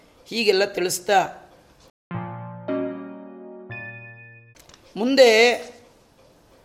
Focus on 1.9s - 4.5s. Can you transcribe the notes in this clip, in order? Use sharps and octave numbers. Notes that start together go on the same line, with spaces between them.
A#2 F3
G3 A#3 C#4 F#4 D#5
A#2 A6 D#7